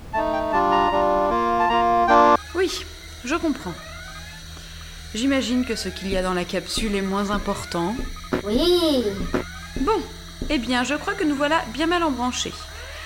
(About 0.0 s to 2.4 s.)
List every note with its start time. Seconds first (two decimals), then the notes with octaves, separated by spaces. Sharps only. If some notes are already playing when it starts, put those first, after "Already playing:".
0.13 A3 D#4 A5
0.33 G5
0.52 G3 D4 F4 A5
0.72 A#5
0.91 G3 D4 F4
1.30 A#3 F4
1.59 A5
1.69 A#3 F4 A#5
2.08 A#3 D4 F4 G5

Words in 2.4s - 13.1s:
Oui, je comprends. J'imagine que ce qu'il y a dans la capsule est moins important. Oui. Bon, eh bien, je crois que nous voilà bien mal embranchés.